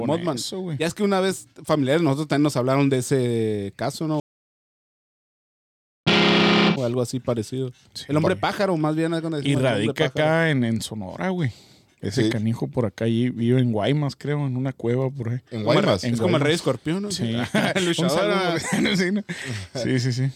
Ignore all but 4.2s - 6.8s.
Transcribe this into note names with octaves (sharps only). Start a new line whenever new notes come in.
F3 G#3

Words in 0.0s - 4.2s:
eso, güey. ya es que una vez familiares nosotros también nos hablaron de ese caso, ¿no?